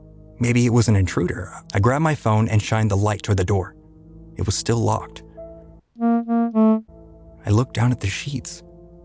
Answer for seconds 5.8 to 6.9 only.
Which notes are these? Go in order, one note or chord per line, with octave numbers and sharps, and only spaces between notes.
A#3
A#3
A3